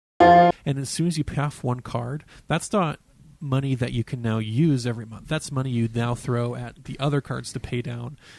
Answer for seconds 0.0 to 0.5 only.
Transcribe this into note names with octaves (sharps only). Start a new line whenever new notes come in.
F3 F4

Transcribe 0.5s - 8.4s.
And as soon as you pay off one card, that's not money that you can now use every month. That's money you now throw at the other cards to pay down.